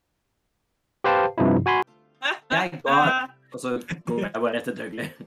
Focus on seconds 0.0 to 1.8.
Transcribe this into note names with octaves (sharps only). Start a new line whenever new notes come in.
G4 B4 C5 F5 G5 A5
G2 C3 F3 D#4 E4
F#4 G#5 B5 C6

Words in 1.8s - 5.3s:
Jeg går, og så går jeg bare etter Dougley.